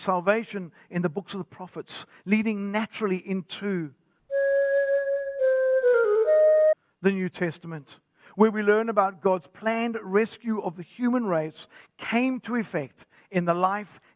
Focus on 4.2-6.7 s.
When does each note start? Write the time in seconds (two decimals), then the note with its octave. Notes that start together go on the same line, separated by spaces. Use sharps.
4.31 C#5
5.39 C5
5.82 B4
5.94 A#4
6.04 G#4
6.15 A4
6.26 D#5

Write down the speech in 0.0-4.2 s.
salvation in the books of the prophets, leading naturally into